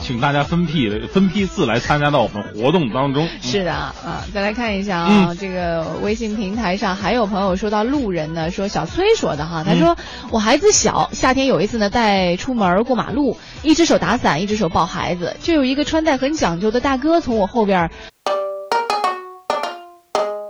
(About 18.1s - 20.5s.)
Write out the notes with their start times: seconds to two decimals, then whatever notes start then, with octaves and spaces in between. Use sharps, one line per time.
18.26 G3
18.72 A#4
18.90 G#4
19.04 F#4
19.50 D4
19.63 F4
20.15 G#3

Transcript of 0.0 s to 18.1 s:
请大家分批分批次来参加到我们活动当中。是的啊，再来看一下啊，嗯这个微信平台上还有朋友说到路人呢，说小崔说的哈，他说、嗯我孩子小，夏天有一次呢带出门过马路，一只手打伞，一只手抱孩子，就有一个穿戴很讲究的大哥从我后边